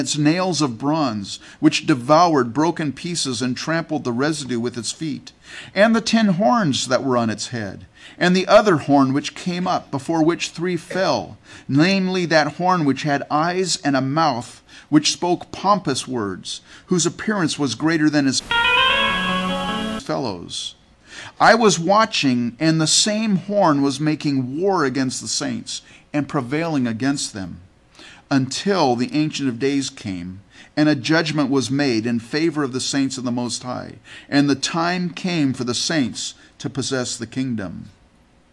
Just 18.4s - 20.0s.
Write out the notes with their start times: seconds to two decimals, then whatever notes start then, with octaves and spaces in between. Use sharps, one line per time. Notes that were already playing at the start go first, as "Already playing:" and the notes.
18.51 A#4
18.64 B4
18.77 C5
18.90 A3 C#5
19.10 F#3
19.29 F#3
19.49 C#4
19.69 A3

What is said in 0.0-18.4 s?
its nails of bronze, which devoured broken pieces and trampled the residue with its feet, and the ten horns that were on its head, and the other horn which came up, before which three fell, namely that horn which had eyes and a mouth, which spoke pompous words, whose appearance was greater than his